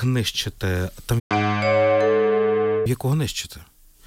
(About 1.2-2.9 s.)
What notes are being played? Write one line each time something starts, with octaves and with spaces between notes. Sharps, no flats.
G#2 F#5 D7
C#5
A4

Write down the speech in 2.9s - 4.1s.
якого нищити?